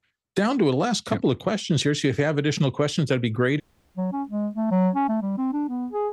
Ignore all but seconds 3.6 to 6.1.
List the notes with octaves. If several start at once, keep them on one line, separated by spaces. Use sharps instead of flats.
F#3
C#4
G#3
A3
F#3
C#4
A3
G3
C4
D4
B3
G#4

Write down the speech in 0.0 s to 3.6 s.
down to a last couple of questions here. So if you have additional questions, that'd be great.